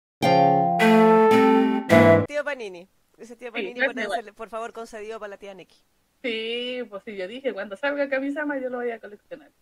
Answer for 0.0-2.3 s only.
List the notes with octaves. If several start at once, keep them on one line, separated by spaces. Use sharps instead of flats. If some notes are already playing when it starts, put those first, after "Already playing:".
C#3 F3 F5 G5
A3 A4
G3 A3 C4
G#2 E3 A#3 D4 E5